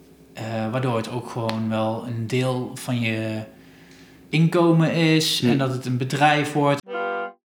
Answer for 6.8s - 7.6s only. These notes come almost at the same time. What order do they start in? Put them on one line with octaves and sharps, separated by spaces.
G3 B3 F4 G4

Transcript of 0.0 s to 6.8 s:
eh, waardoor het ook gewoon wel een deel van je inkomen is. En dat het een bedrijf wordt.